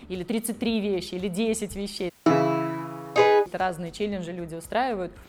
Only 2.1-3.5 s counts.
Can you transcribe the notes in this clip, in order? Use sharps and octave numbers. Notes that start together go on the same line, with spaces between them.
C#3 E3 E4
D#4 G#4 B4